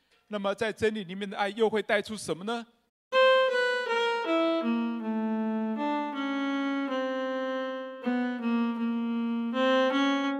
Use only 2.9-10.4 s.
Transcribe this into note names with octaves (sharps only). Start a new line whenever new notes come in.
C5
B4
A#4
E4
A#3
A3
D4
C#4
C4
B3
A#3
A#3
C4
C#4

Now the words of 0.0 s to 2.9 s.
那么，在真理里面的爱又会带出什么呢？